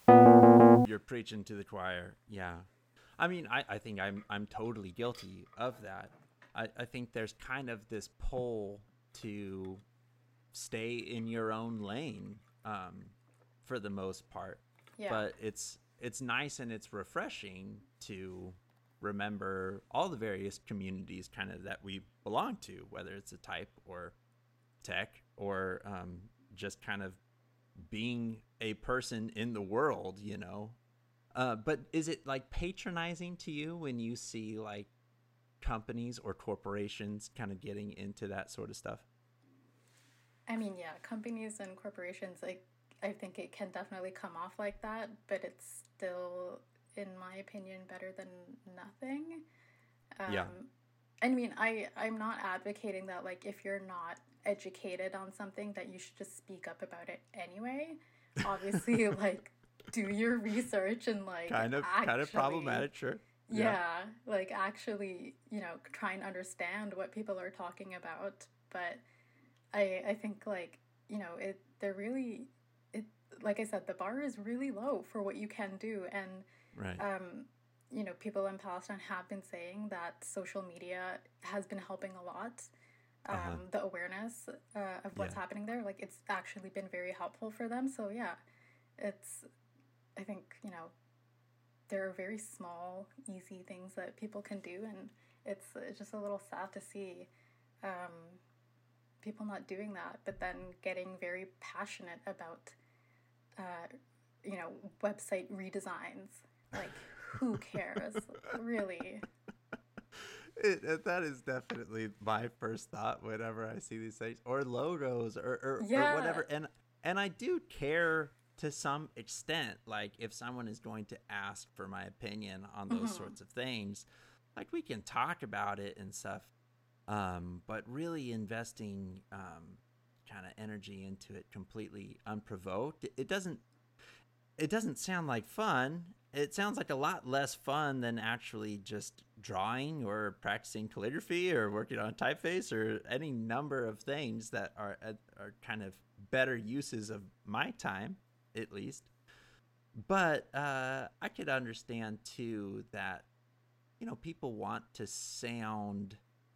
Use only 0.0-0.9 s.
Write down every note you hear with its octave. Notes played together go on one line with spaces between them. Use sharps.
A#2 B3
A#2
A#2
A#2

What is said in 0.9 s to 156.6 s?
You're preaching to the choir. Yeah. I mean, I, I think I'm I'm totally guilty of that. I, I think there's kind of this pull to stay in your own lane um, for the most part. Yeah. But it's it's nice and it's refreshing to remember all the various communities kind of that we belong to, whether it's a type or tech or um, just kind of being a person in the world, you know. Uh, but is it like patronizing to you when you see like companies or corporations kind of getting into that sort of stuff? I mean, yeah, companies and corporations, like, I think it can definitely come off like that, but it's still, in my opinion, better than nothing. Um, yeah. I mean, I, I'm not advocating that, like, if you're not educated on something that you should just speak up about it anyway. Obviously, like do your research and like kind of actually, kind of problematic, sure. Yeah. yeah, like actually, you know, try and understand what people are talking about. But I I think like, you know, it they're really like I said, the bar is really low for what you can do and right. um you know, people in Palestine have been saying that social media has been helping a lot um, uh-huh. the awareness uh, of what's yeah. happening there. Like it's actually been very helpful for them. So yeah, it's I think you know there are very small, easy things that people can do, and it's, it's just a little sad to see um, people not doing that, but then getting very passionate about uh, you know website redesigns. Like who cares, really? it, that is definitely my first thought whenever I see these things or logos or or, yeah. or whatever. And and I do care to some extent. Like if someone is going to ask for my opinion on those mm-hmm. sorts of things, like we can talk about it and stuff. Um, but really investing um, kind of energy into it completely unprovoked, it, doesn't it doesn't sound like fun it sounds like a lot less fun than actually just drawing or practicing calligraphy or working on a typeface or any number of things that are uh, are kind of better uses of my time, at least. But uh, I could understand too that you know people want to sound